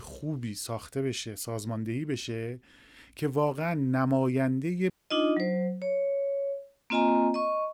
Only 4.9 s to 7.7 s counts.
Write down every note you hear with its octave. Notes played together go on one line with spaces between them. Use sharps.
D4 D#4 F4 D#5
F#3 C5
C#5
A#3 C4 F4 D#5 G#5 A#5
D#5 C#6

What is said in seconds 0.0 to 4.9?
خوبی ساخته بشه سازماندهی بشه که واقعا نماینده